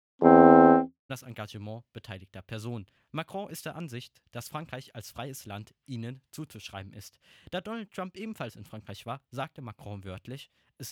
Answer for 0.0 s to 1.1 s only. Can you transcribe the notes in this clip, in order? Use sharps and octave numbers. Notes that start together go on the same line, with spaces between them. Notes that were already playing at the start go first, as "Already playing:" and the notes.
E2 C4